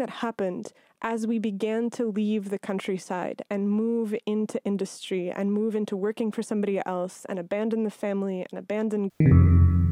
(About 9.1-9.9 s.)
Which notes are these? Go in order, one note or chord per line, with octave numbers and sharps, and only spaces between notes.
D#3
C3
F2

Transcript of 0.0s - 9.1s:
that happened as we began to leave the countryside and move into industry and move into working for somebody else and abandon the family and abandon